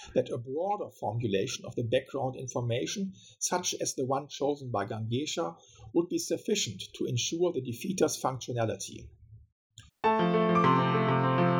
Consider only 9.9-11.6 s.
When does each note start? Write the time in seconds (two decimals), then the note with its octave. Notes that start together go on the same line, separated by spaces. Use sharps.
10.04 A3 A5
10.19 F3
10.34 A3
10.49 F3
10.55 D6
10.64 C3 C6
10.78 C4
10.94 A3
11.08 C3
11.23 C4
11.38 F3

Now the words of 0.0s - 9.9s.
that a broader formulation of the background information, such as the one chosen by Gangesha, would be sufficient to ensure the defeater's functionality.